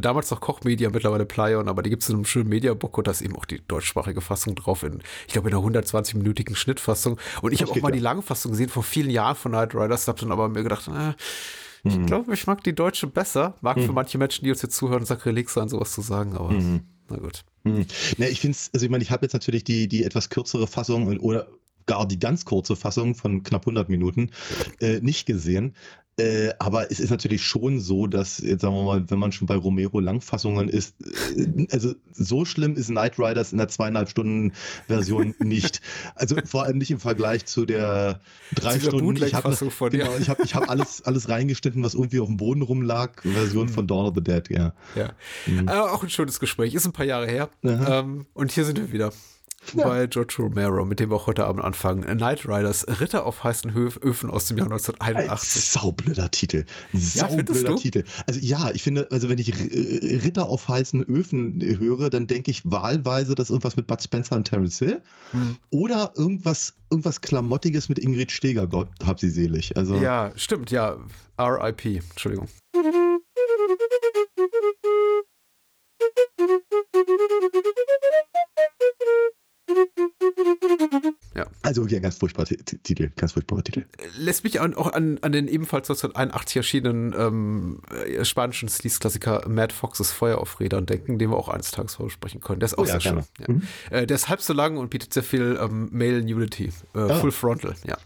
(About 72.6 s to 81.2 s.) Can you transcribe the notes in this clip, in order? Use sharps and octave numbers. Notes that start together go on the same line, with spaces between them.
F4
D#4
F4
B4
A#4
G#4
F#4
A#4
B4
A#4
G#4
F#4
A#4
G#4
G#4
A#4
B4
F4
F#4
G#4
F#4
F#4
G#4
G#4
F#4
F#4
G#4
B4
C#5
C#5
D#5
F5
D#5
B4
B4
A#4
F4
F#4
F4
F#4
F#4
F4
F#4
F4
D#4
C#4
D#4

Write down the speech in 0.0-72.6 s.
damals noch Koch Media, mittlerweile Plyon, aber die gibt es in einem schönen Mediabook und da ist eben auch die deutschsprachige Fassung drauf in, ich glaube, in einer 120-minütigen Schnittfassung. Und ich habe auch mal ja. die Langfassung gesehen vor vielen Jahren von Knight Riders, habe dann aber mir gedacht, äh, ich Mhm. glaube, ich mag die deutsche besser. Mag für manche Menschen, die uns jetzt zuhören, Sakrileg sein, sowas zu sagen, aber Mhm. na gut. Hm. Ne, ich finde es, also ich meine, ich habe jetzt natürlich die, die etwas kürzere Fassung oder gar die ganz kurze Fassung von knapp 100 Minuten äh, nicht gesehen. Äh, aber es ist natürlich schon so, dass, jetzt sagen wir mal, wenn man schon bei Romero Langfassungen ist, äh, also so schlimm ist Knight Riders in der zweieinhalb Stunden Version nicht. Also vor allem nicht im Vergleich zu der drei Dieser Stunden. Ich habe genau, ich hab, ich hab alles, alles reingeschnitten, was irgendwie auf dem Boden rumlag. Version von Dawn of the Dead, ja. Ja. Äh, auch ein schönes Gespräch. Ist ein paar Jahre her. Ähm, und hier sind wir wieder. Bei George Romero, mit dem wir auch heute Abend anfangen. Night Riders, Ritter auf heißen Höf, Öfen aus dem Jahr Ein 1981. saublöder Titel. Ein Ja, findest saublöder du? Titel. Also ja, ich finde, also wenn ich R- Ritter auf heißen Öfen höre, dann denke ich wahlweise, dass irgendwas mit Bud Spencer und Terence Hill Hm. oder irgendwas, irgendwas Klamottiges mit Ingrid Steger, Gott hab sie selig. Also, Ja, stimmt, ja. RIP, Entschuldigung.